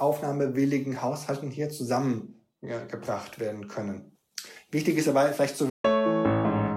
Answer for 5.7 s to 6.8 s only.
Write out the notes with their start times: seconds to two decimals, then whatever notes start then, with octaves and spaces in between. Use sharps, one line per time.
5.84 A3 C#5
6.06 E3
6.25 A1
6.45 G#2